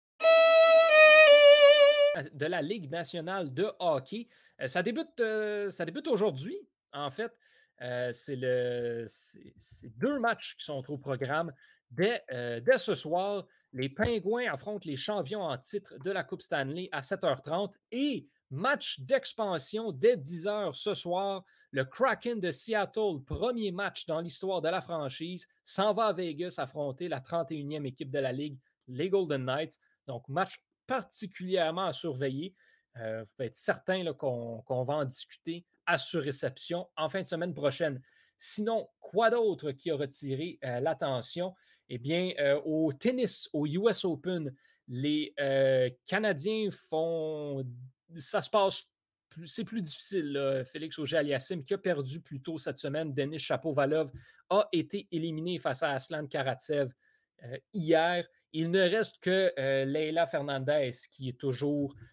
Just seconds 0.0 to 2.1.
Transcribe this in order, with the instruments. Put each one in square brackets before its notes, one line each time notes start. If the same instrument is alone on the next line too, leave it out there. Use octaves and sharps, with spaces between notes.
[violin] E5
D#5
D5